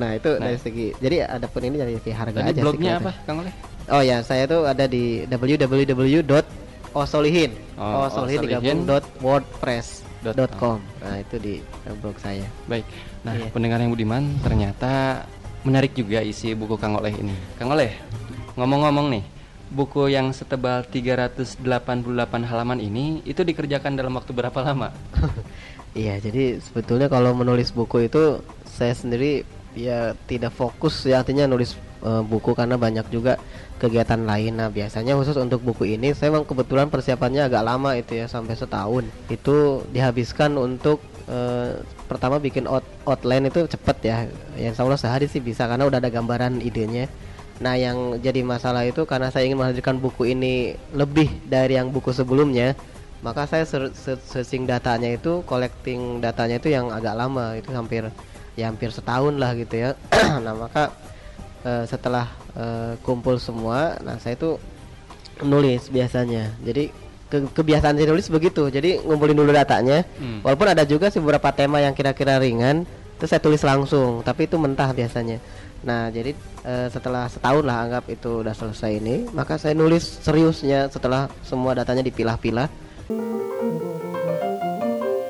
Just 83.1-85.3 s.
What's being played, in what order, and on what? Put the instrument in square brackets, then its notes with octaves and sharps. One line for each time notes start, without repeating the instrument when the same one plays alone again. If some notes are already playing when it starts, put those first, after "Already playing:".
Already playing: [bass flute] A3 [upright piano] G4 A4
[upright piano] A#4
G4
A4
C5
[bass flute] A#3 [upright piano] A#4
[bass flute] E3
[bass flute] F3 [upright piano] A4
[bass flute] E3
[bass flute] F3 [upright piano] A4
[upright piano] C5
[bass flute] E3
[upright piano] D5
[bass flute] G3 [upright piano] F5
[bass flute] F3 [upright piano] F5
[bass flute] A3
[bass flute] A#3 [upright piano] D5
[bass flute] G4 [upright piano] C5